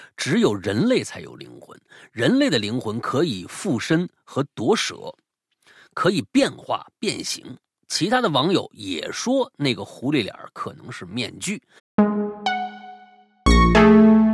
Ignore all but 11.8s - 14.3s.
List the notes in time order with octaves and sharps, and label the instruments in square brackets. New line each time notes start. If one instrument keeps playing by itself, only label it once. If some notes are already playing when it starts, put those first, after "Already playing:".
[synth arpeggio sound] G#3
F#5
[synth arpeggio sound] A#1 A#6 [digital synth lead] C#6
[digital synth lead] A3 [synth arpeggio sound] G#4 A4